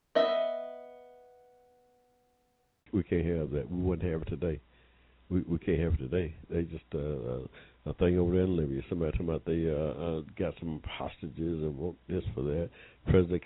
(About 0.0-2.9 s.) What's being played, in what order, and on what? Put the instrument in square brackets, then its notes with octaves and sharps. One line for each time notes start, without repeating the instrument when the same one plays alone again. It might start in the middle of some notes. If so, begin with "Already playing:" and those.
[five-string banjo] B3 D#5 E5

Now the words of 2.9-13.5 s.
we can't have that. We wouldn't have it today. We we can't have it today. They just uh, uh a thing over there in Libya. Somebody talking about they uh, uh got some hostages and want this for that. President